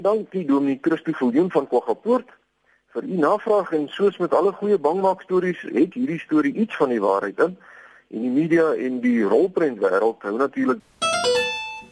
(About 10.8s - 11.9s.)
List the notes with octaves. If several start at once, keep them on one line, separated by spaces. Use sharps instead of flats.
E5
F5
B4
A5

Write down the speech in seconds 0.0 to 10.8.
dankie Dominee Christo Viljoen van Kwaggapoort vir u navraag en soos met alle goeie bangmaak stories het hierdie storie iets van die waarheid in. En die media en die rolprent wêreld hou natuurlik